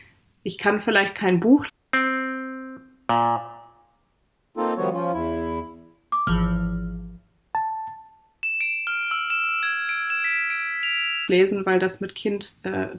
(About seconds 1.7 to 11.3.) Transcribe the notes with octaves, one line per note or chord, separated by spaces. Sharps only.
C4
A#2
A#3 C4 D#4 F4 A4
D#3 F3 G3 B3 F#4 C#5
F3 C#4 F4
E2 E4
D6
G#1 E3 F3 F6
A5
E7
D7
F6
E6
E7
G#6
D7
E7
B6
D7
F7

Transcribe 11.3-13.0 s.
lesen, weil das mit Kind, äh,